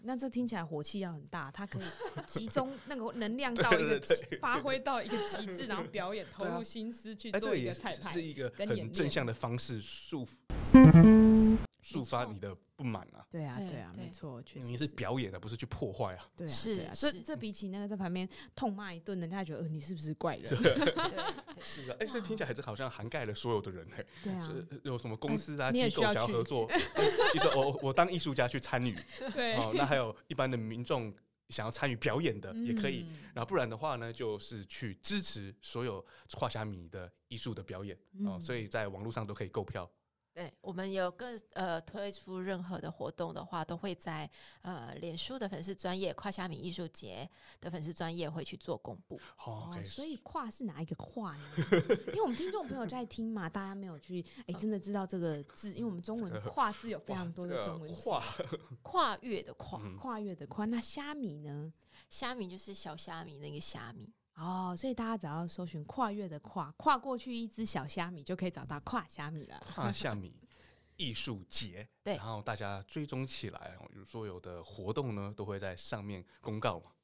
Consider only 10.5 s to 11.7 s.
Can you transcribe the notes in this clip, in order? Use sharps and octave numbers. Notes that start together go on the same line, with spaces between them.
C4
D#3
E3
A3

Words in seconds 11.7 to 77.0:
抒发你的不满啊！对啊，对啊，没错，确实你是表演的，不是去破坏啊！对啊，是啊，所以这比起那个在旁边痛骂一顿，人家觉得呃，你是不是怪人？是啊，哎，这听起来还是好像涵盖了所有的人哎。对啊，有什么公司啊机构想要合作？比如说我我当艺术家去参与，对哦，那还有一般的民众想要参与表演的也可以。然后不然的话呢，就是去支持所有画虾米的艺术的表演哦，所以在网络上都可以购票。对，我们有个呃推出任何的活动的话，都会在呃脸书的粉丝专业跨虾米艺术节的粉丝专业会去做公布。哦，所以跨是哪一个跨呢？因为我们听众朋友在听嘛，大家没有去哎真的知道这个字，因为我们中文跨字有非常多的中文字，跨跨越的跨， 跨越的跨。那虾米呢？虾米就是小虾米那个虾米。哦，所以大家只要搜寻“跨越”的跨，跨过去一只小虾米，就可以找到跨虾米了。跨虾米艺术节，对，然后大家追踪起来，有所有的活动呢，都会在上面公告嘛。